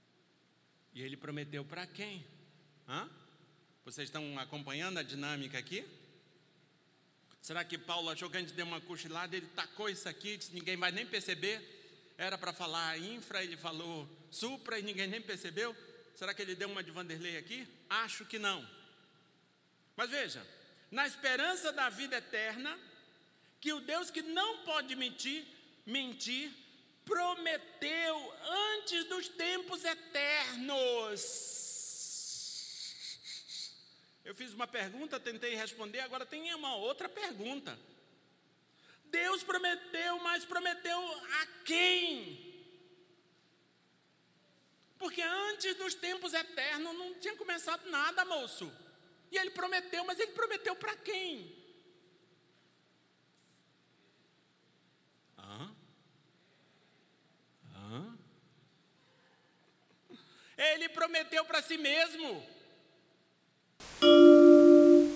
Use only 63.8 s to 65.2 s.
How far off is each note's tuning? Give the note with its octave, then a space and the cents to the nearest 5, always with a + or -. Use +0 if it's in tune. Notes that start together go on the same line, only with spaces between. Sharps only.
D4 +0 F4 -15 D5 +20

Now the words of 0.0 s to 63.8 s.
E ele prometeu para quem? Hã? Vocês estão acompanhando a dinâmica aqui? Será que Paulo achou que a gente deu uma cochilada, ele tacou isso aqui, disse, ninguém vai nem perceber? Era para falar infra, ele falou supra e ninguém nem percebeu? Será que ele deu uma de Vanderlei aqui? Acho que não. Mas veja, na esperança da vida eterna, que o Deus que não pode mentir, mentir, prometeu antes dos tempos eternos. Eu fiz uma pergunta, tentei responder, agora tem uma outra pergunta. Deus prometeu, mas prometeu a quem? Porque antes dos tempos eternos não tinha começado nada, moço. E ele prometeu, mas ele prometeu para quem? Hã? Hã? Ele prometeu para si mesmo.